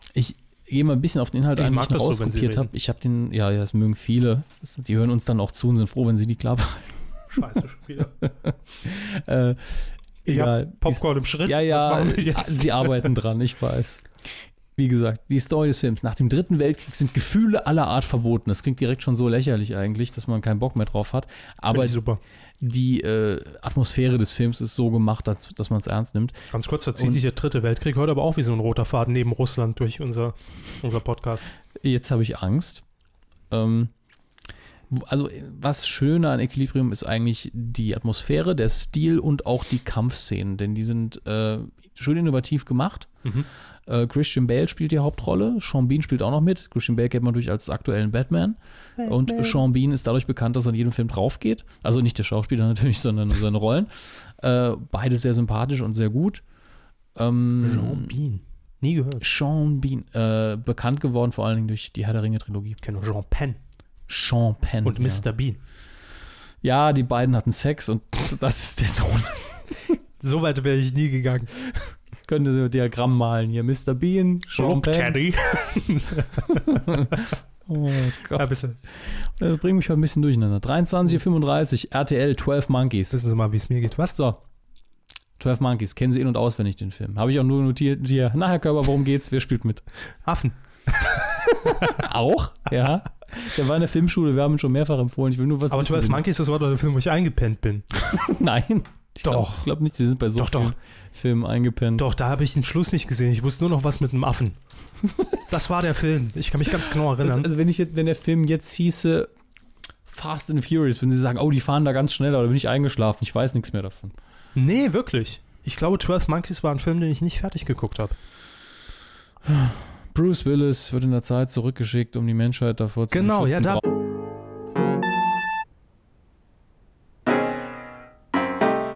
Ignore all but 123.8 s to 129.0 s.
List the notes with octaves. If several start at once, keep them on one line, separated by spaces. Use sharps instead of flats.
G#1 G#4 A4
C#3 F3 F#3 A#3
A5
B2 D#3 C4 C#4 G#4
F#2 C4
C3 G3 A3 D#4 G4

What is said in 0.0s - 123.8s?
ich gehe mal ein bisschen auf den Inhalt Ich ein, den ich noch das so, habe. Ich habe den, ja, ja, das mögen viele. Die hören uns dann auch zu und sind froh, wenn sie die klar Scheiße, schon wieder. äh, Ich Popcorn im Schritt. Ja, ja, jetzt? sie arbeiten dran, ich weiß. Wie gesagt, die Story des Films. Nach dem Dritten Weltkrieg sind Gefühle aller Art verboten. Das klingt direkt schon so lächerlich eigentlich, dass man keinen Bock mehr drauf hat. Aber super. die äh, Atmosphäre des Films ist so gemacht, dass, dass man es ernst nimmt. Ganz kurz, da zieht sich der dritte Weltkrieg heute aber auch wie so ein roter Faden neben Russland durch unser, unser Podcast. Jetzt habe ich Angst. Ähm, also, was schöner an Equilibrium ist eigentlich die Atmosphäre, der Stil und auch die Kampfszenen, denn die sind äh, schön innovativ gemacht. Mhm. Äh, Christian Bale spielt die Hauptrolle, Sean Bean spielt auch noch mit. Christian Bale kennt man durch als aktuellen Batman. Und Sean Bean ist dadurch bekannt, dass er in jedem Film drauf geht. Also nicht der Schauspieler natürlich, sondern seine Rollen. Äh, beide sehr sympathisch und sehr gut. Ähm, Jean Bean. Nie gehört. Sean Bean, äh, bekannt geworden vor allen Dingen durch die Herr der Ringe-Trilogie. Ich kenne nur Jean Penn Sean Penn. und ja. Mr. Bean. Ja, die beiden hatten Sex und das ist der Sohn. So weit wäre ich nie gegangen. Könnte so ein Diagramm malen hier. Mr. Bean, Sean Look, Penn. Teddy. Oh Ja, Gott. bitte. Das bringt mich heute ein bisschen durcheinander. 23.35 RTL 12 Monkeys. Wissen Sie mal, wie es mir geht. Was? So. 12 Monkeys. Kennen Sie in- und auswendig den Film. Habe ich auch nur notiert hier. Na, Herr Körber, worum geht's? Wer spielt mit? Affen. Auch? Ja. Der war in der Filmschule. Wir haben ihn schon mehrfach empfohlen. Ich will nur was Aber wissen. 12 Monkeys, das war doch der Film, wo ich eingepennt bin. Nein. Ich Doch. Glaub, ich glaube nicht, die sind bei so Doch, doch. vielen Filmen eingepennt. Doch, da habe ich den Schluss nicht gesehen. Ich wusste nur noch was mit einem Affen. Das war der Film. Ich kann mich ganz genau Das, erinnern. also wenn, ich, wenn der Film jetzt hieße Fast and Furious, wenn sie sagen, oh, die fahren da ganz schnell, oder bin ich eingeschlafen, ich weiß nichts mehr davon. nee, wirklich. Ich glaube, 12 Monkeys war ein Film, den ich nicht fertig geguckt habe. Bruce Willis wird in der Zeit zurückgeschickt, um die Menschheit davor zu Genau, ja, da